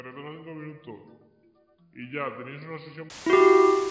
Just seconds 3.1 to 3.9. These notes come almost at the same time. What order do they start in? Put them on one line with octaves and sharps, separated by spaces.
E4 F#4 G4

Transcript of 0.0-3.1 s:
retraso cinco minutos. Y ya, tenéis una sesión